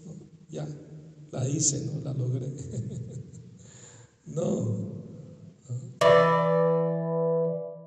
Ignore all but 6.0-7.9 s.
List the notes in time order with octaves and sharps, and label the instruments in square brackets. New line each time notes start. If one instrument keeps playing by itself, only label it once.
[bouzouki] E3 D5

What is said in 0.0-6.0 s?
ya, la hice, ¿no? La logré. no,